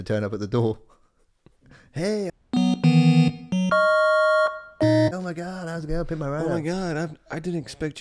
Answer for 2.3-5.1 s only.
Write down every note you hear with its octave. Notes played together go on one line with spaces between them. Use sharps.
F#3 B3
D#3 E3 B3
F#3
D#5 C#6 F6
A#2 D#4 D#5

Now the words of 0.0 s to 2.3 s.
turn up at the door. Hey,